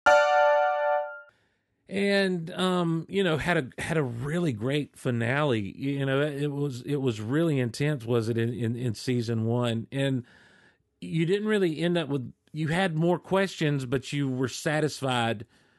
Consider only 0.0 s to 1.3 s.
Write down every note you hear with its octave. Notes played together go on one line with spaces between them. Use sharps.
D5 F#5 A5 F6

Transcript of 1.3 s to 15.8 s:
And um you know had a had a really great finale. You know it was it was really intense was it in in, in season 1 and you didn't really end up with you had more questions but you were satisfied